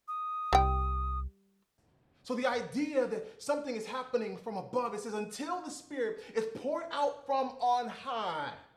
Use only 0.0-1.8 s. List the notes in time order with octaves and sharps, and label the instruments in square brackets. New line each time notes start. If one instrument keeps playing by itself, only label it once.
[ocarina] D#6
[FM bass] C2 [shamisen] G3 G5